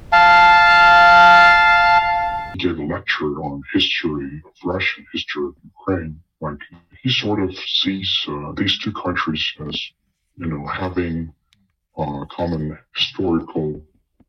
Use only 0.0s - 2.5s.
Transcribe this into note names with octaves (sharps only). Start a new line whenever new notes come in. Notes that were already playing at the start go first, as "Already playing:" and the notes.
F5 A5